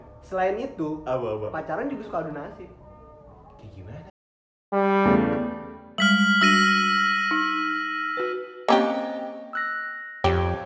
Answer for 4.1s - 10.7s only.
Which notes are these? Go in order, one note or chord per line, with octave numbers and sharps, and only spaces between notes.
G3
E2 C#3 A3
G3 G#3 F6 B6 F#7
G3 D4 F#4 E6 A#6 D#7
D#4
F#4 B4
A#3 C4 C#4 G4 D#5
E6 F#6 A#6
F2 G4 C#5 G5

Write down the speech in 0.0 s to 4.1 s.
Selain itu, Apa-apa? pacaran juga suka adu nasib. Kayak gimana?